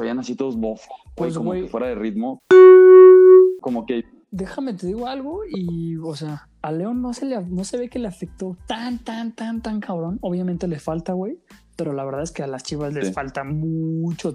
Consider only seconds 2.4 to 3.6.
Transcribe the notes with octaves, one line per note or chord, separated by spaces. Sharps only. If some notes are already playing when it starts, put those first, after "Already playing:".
F#4